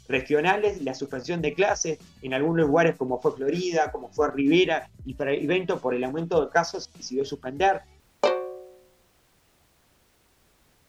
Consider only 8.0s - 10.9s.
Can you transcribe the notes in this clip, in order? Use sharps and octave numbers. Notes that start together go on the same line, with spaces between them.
F#4 C5 D5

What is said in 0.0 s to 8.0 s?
regionales la suspensión de clases en algunos lugares como fue Florida, como fue Rivera y evento por el aumento de casos decidió suspender.